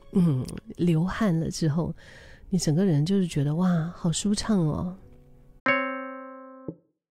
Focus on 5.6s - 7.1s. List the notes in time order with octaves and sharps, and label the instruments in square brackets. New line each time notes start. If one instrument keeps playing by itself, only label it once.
[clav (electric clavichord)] C4 C#5